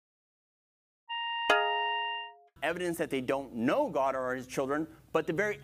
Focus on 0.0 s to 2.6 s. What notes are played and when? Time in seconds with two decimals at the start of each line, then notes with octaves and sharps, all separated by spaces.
1.10 A#5
1.50 G#4 D#5 F5